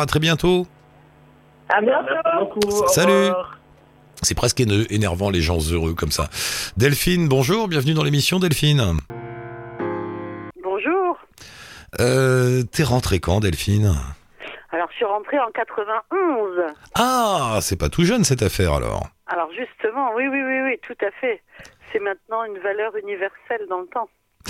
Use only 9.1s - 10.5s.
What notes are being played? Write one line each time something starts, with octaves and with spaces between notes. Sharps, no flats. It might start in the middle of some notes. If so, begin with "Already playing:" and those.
Already playing: C2 A#2 A#3
G#2 F3 C4 G#4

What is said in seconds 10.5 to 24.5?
Bonjour. Euh, T'es rentrée quand Delphine? Alors, je suis rentrée en 91. Ah, c'est pas tout jeune cette affaire alors. Alors, justement, oui, oui, oui, oui, tout à fait. C'est maintenant une valeur universelle dans le temps.